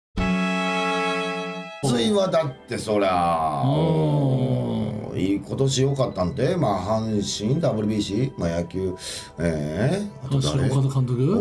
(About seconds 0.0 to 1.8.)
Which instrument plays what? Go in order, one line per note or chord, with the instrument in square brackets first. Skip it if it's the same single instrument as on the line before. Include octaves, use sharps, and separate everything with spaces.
[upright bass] F3 F#3 [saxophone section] C#4 A4 [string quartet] E5 G#5